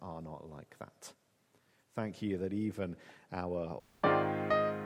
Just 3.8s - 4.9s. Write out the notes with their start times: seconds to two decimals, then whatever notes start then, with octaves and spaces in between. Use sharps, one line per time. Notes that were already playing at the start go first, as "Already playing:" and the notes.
4.03 G#2 D#3 G#3 C4 F4 D5
4.50 D#5